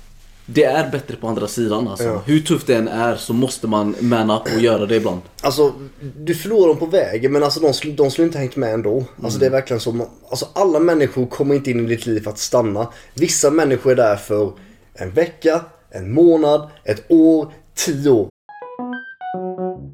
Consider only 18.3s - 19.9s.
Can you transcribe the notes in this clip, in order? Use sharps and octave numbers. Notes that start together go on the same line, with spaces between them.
G#5
B4
B3
G6
F#5
F#3
F#3
C#2